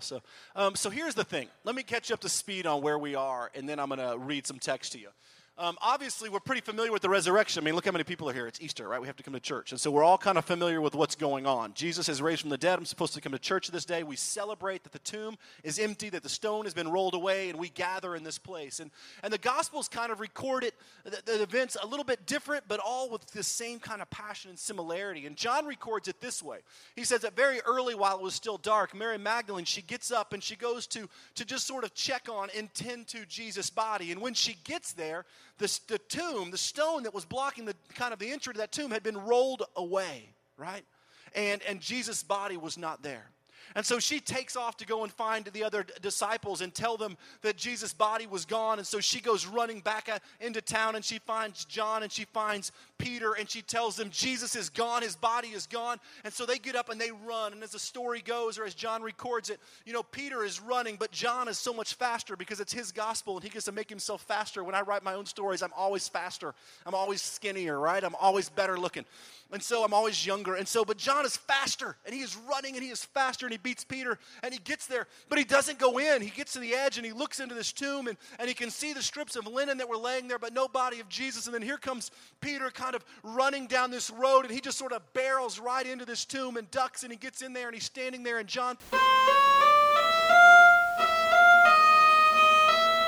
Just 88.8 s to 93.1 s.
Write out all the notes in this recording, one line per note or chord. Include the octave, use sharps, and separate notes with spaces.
C5
C#5
D5
E5
F5
E5
F5
D#5
D#5
E5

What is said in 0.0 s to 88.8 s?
So, um, so here's the thing. Let me catch you up to speed on where we are, and then I'm going to read some text to you. Um, obviously, we're pretty familiar with the resurrection. I mean, look how many people are here. It's Easter, right? We have to come to church. And so we're all kind of familiar with what's going on. Jesus is raised from the dead. I'm supposed to come to church this day. We celebrate that the tomb is empty, that the stone has been rolled away, and we gather in this place. And, and the Gospels kind of record it, the, the events a little bit different, but all with the same kind of passion and similarity. And John records it this way. He says that very early, while it was still dark, Mary Magdalene, she gets up and she goes to, to just sort of check on and tend to Jesus' body. And when she gets there, the, the tomb, the stone that was blocking the kind of the entry to that tomb had been rolled away, right? And, and Jesus' body was not there. And so she takes off to go and find the other disciples and tell them that Jesus' body was gone. And so she goes running back into town and she finds John and she finds Peter and she tells them Jesus is gone, his body is gone. And so they get up and they run. And as the story goes, or as John records it, you know, Peter is running, but John is so much faster because it's his gospel and he gets to make himself faster. When I write my own stories, I'm always faster. I'm always skinnier, right? I'm always better looking. And so I'm always younger. And so, but John is faster and he is running and he is faster and he beats Peter and he gets there, but he doesn't go in. He gets to the edge and he looks into this tomb and, and he can see the strips of linen that were laying there, but no body of Jesus. And then here comes Peter kind of running down this road and he just sort of barrels right into this tomb and ducks and he gets in there and he's standing there and John